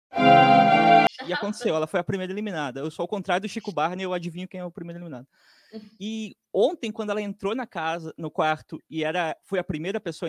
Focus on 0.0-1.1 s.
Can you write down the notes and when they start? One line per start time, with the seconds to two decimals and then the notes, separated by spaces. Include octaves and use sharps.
0.16 C#3 E3 G#3 C4 F5 G5
0.68 E3 A3 D4 F5 G5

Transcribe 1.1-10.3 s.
E aconteceu, ela foi a primeira eliminada. Eu sou ao contrário do Chico Barney, eu adivinho quem é o primeiro eliminado. E ontem, quando ela entrou na casa, no quarto, e era foi a primeira pessoa